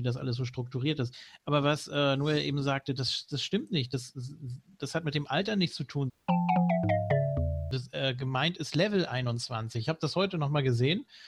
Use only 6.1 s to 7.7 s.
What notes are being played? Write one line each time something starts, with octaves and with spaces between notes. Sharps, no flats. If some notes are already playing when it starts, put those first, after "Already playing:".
F3 G5 A5
F#5 G#5
F3
E5 F#5
G#2
D#5 F5
C#3 D5 E5
E2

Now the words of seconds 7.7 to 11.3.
Das, äh, gemeint ist Level 21. Ich habe das heute nochmal gesehen